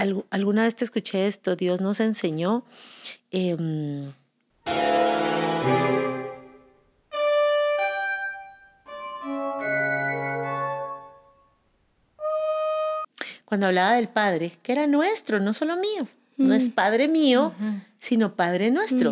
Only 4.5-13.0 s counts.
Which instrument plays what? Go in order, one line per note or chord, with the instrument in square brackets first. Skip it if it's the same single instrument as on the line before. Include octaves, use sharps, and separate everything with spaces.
[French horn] D2 [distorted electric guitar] E3 [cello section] A#4 [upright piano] F5
[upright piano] C3 [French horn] C4 [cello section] G4 G#4 D5
[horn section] D5
G5
[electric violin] D5 [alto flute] C6
[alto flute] C#4 [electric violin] E5
[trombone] C#3 [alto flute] D#5 [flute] F#6 [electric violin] B6 C#7
[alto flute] A#4
[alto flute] C#5 [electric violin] A5 [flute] C#6
[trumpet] D#5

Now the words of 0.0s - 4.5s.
alguna vez te escuché esto, Dios nos enseñó em,